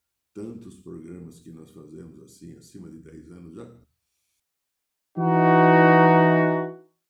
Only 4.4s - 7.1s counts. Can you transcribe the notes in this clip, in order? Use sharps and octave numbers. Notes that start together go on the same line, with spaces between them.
E3 D#4 F#4